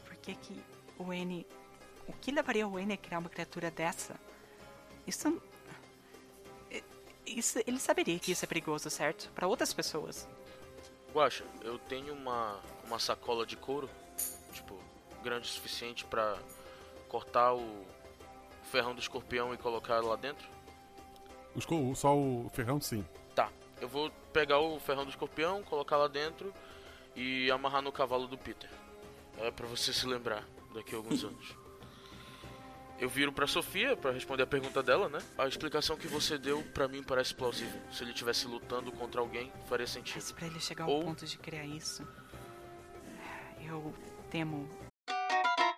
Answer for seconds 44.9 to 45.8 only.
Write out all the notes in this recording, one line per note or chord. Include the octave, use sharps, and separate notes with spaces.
G4 F#5
D#4 F#4
F5 B5
E4 F4 E5 A#5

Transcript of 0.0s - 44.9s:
Por que que o N. O que levaria o N a criar uma criatura dessa? Isso. Isso, ele saberia que isso é perigoso, certo? Para outras pessoas. Guaxa, eu tenho uma, uma sacola de couro, tipo, grande o suficiente pra cortar o ferrão do escorpião e colocar lá dentro? Co- só o ferrão, sim. Tá, eu vou pegar o ferrão do escorpião, colocar lá dentro e amarrar no cavalo do Peter. É pra você se lembrar daqui a alguns anos. Eu viro pra Sofia pra responder a pergunta dela, né? A explicação que você deu pra mim parece plausível. Se ele estivesse lutando contra alguém, faria sentido. Mas pra ele chegar ao Ou- ponto de criar isso. Eu temo